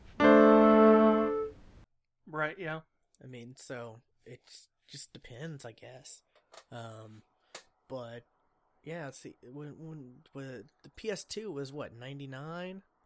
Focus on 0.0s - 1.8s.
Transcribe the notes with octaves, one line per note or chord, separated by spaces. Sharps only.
A3 D4 A4 C5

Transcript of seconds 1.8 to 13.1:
Right. Yeah. I mean, so it just depends, I guess. Um, but yeah, see, when when, when the PS2 was what ninety nine,